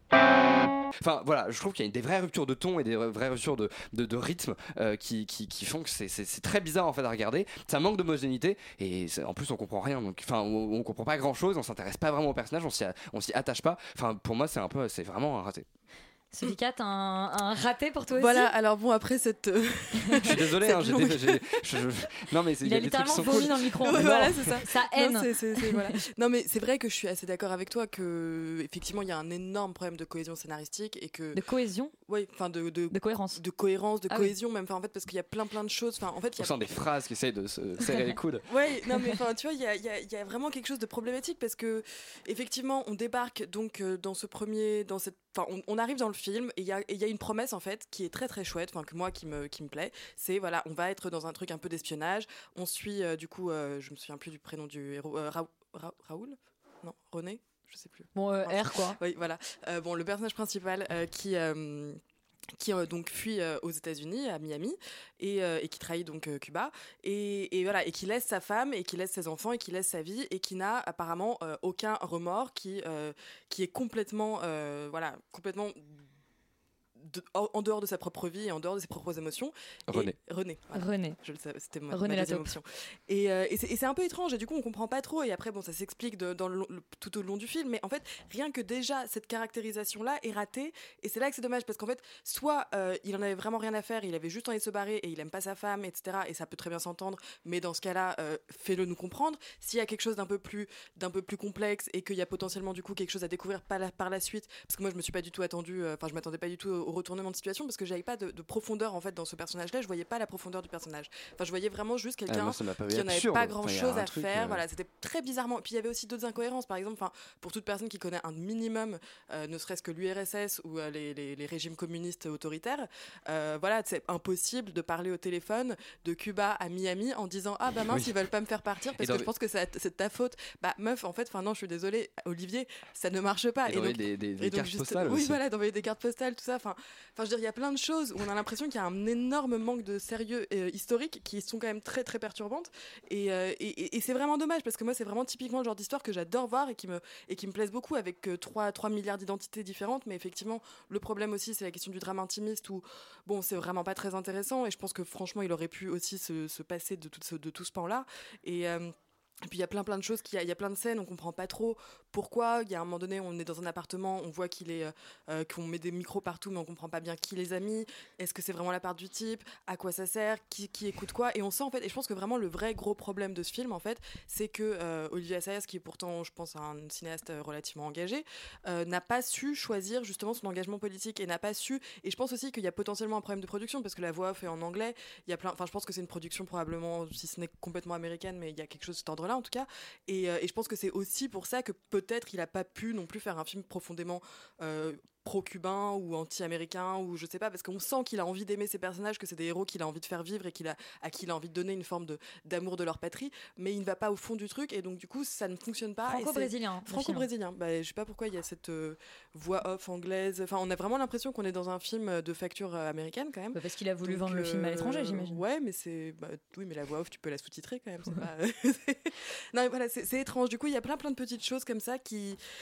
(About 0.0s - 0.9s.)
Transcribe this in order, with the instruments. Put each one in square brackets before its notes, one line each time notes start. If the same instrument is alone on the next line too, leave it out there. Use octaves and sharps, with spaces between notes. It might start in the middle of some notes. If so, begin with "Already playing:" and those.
[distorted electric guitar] F#2 B2 [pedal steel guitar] C4 [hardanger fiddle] C#4 [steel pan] E5 D6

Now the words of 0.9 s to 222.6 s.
Enfin voilà, je trouve qu'il y a des vraies ruptures de ton et des vraies ruptures de, de, de rythme euh, qui, qui, qui font que c'est- très bizarre en fait à regarder. Ça manque d'homogénéité et en plus on comprend rien, donc enfin on, on comprend pas grand chose, on s'intéresse pas vraiment au personnage, on s'y a- on s'y attache pas. Enfin pour moi c'est un peu, c'est vraiment un raté. Sully un, un raté pour toi Voilà, aussi? alors bon, après cette. euh, Je suis désolé, hein, longue- je- non mais c'est- Il il y a littéralement vomi cool. dans le micro. Ouais, voilà, c'est ça. Ça haine. Non, voilà. Mais c'est vrai que je suis assez d'accord avec toi que effectivement il y a un énorme problème de cohésion scénaristique et que De cohésion? Oui, enfin de, de De cohérence. de cohérence, de Ah oui. cohésion même. Enfin, en fait, parce qu'il y a plein plein de choses. Enfin, en fait, il y On a sent des phrases qui essayent de se serrer les coudes. Ouais, non mais enfin, tu vois, il y a, il y a- y a vraiment quelque chose de problématique parce que effectivement, on débarque donc euh, dans ce premier, dans cette, enfin, on, on arrive dans le film et il y a, y une promesse en fait qui est très très chouette, enfin que moi qui me qui me plaît. C'est voilà, on va être dans un truc un peu d'espionnage. On suit euh, du coup, euh, je me souviens plus du prénom du héros, euh, Ra- Ra- Raoul, non, René, je sais plus. Bon, Enfin, R quoi. oui, voilà. Bon, le personnage principal qui. Qui euh, donc fuit euh, aux États-Unis, à Miami, et, euh, et qui trahit donc euh, Cuba, et, et voilà, et qui laisse sa femme, et qui laisse ses enfants, et qui laisse sa vie, et qui n'a apparemment euh, aucun remords, qui euh, qui est complètement, voilà, complètement de- en dehors de sa propre vie et en dehors de ses propres émotions. Et- René. René. voilà. René. Je le savais, c'était ma, René ma la deuxième option. Et, euh, et c'est et c'est un peu étrange, et du coup, on comprend pas trop. Et après, bon, ça s'explique de- dans le long- le- tout au long du film. Mais en fait, rien que déjà, cette caractérisation-là est ratée. Et c'est là que c'est dommage, parce qu'en fait, soit euh, il en avait vraiment rien à faire, il avait juste envie de se barrer et il aime pas sa femme, etc. Et ça peut très bien s'entendre. Mais dans ce cas-là, euh, fais-le nous comprendre. S'il y a quelque chose d'un peu plus, d'un peu plus complexe et qu'il y a potentiellement du coup quelque chose à découvrir par la, par la suite, parce que moi, je me suis pas du tout attendu, euh, enfin, je m'attendais pas du tout au, au retournement de situation, parce que j'avais pas de, de profondeur en fait dans ce personnage-là. Je voyais pas la profondeur du personnage. Enfin, je voyais vraiment juste Ah, quelqu'un paru qui en avait absurde. pas Enfin, grand il y a chose un à truc, faire. euh, Voilà, c'était très bizarrement. Puis il y avait aussi d'autres incohérences. Par exemple, enfin, pour toute personne qui connaît un minimum, euh, ne serait-ce que l'URSS ou euh, les, les- les régimes communistes autoritaires, voilà, c'est impossible de parler au téléphone de Cuba à Miami en disant ah bah mince, Oui. ils veulent pas me faire partir parce que les- je pense que c'est de ta faute. Bah meuf, en fait, enfin non, je suis désolée, Olivier, ça ne marche pas. Et des- des- des et donc, cartes postales Oui, aussi. voilà, d'envoyer des cartes postales, tout ça. Enfin, enfin, je veux dire, il y a plein de choses où on a l'impression qu'il y a un énorme manque de sérieux euh, historique qui sont quand même très très perturbantes. Et, euh, et, c'est vraiment dommage parce que moi, c'est vraiment typiquement le genre d'histoire que j'adore voir et qui me et qui me plaise beaucoup avec euh, 3, 3 milliards d'identités différentes. Mais effectivement, le problème aussi, c'est la question du drame intimiste où bon, c'est vraiment pas très intéressant. Et je pense que franchement, il aurait pu aussi se, se passer de tout ce, de tout ce pan-là. Et euh, et puis il y a plein plein de choses, il y a plein de scènes, on comprend pas trop pourquoi. Il y a un moment donné, on est dans un appartement, on voit euh, euh, qu'on met des micros partout, mais on comprend pas bien qui les a mis. Est-ce que c'est vraiment la part du type? À quoi ça sert? Qui, écoute quoi? Et on sent en fait, et je pense que vraiment le vrai gros problème de ce film en fait, c'est que euh, Olivier Assayas, qui est pourtant, je pense, un cinéaste euh, relativement engagé, n'a pas su choisir justement son engagement politique et n'a pas su. Et je pense aussi qu'il y a potentiellement un problème de production parce que la voix off est en anglais. Il y a plein. Enfin, je pense que c'est une production probablement, si ce n'est complètement américaine, mais il y a quelque chose de en tout cas. Et, euh, et je pense que c'est aussi pour ça que peut-être il a pas pu non plus faire un film profondément euh, pro-cubain ou anti-américain ou je sais pas parce qu'on sent qu'il a envie d'aimer ces personnages que c'est des héros qu'il a envie de faire vivre et qu'il a à qui il a envie de donner une forme de d'amour de leur patrie mais il ne va pas au fond du truc et donc du coup ça ne fonctionne pas Franco-brésilien, franco-brésilien. Bah, je sais pas pourquoi il y a cette euh, voix off anglaise. Enfin on a vraiment l'impression qu'on est dans un film de facture euh, américaine quand même. Bah, parce qu'il a voulu Donc, vendre le film à euh, l'étranger, j'imagine. ouais mais c'est bah, oui mais la voix off tu peux la sous-titrer quand même pas non mais voilà c'est étrange. Du coup il y a plein plein de petites choses comme ça qui